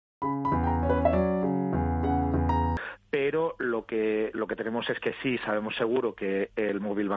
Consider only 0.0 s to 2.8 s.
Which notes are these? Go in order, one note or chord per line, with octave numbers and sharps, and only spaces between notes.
C#3 B5
B5
E2
G5
A#5
C#4
B4
E5
F#3 D5
C#3
E2
C#3 F#5
E2
A#5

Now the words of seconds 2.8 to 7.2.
pero lo que, lo que tenemos es que sí, sabemos seguro que el móvil va